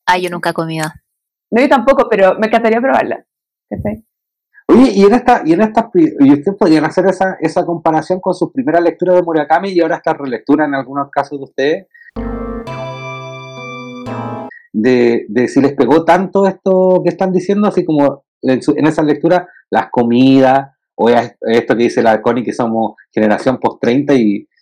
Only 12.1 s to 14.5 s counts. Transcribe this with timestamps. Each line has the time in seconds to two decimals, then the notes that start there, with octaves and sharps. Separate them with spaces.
12.16 G1 A3 A#3 C4
12.67 C3 E4 D6
13.57 B3
14.06 A#2 A3 C4 D#4 E4 G#4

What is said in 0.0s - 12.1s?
Ah, yo nunca he comido. No, yo tampoco, pero me encantaría probarla. Oye, y en esta, y en estas, y ustedes podrían hacer esa, esa comparación con sus primeras lecturas de Murakami y ahora esta relectura en algunos casos de ustedes,